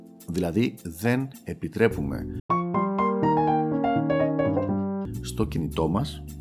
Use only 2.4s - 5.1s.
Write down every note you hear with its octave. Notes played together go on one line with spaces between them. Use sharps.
F3 C#6
G3 C6
A#3 C6
D#3 A#5
G#5
A#3 G5
C#4
F5
D#3
C#5
C#4 D#5
C#5
G2
C5
G3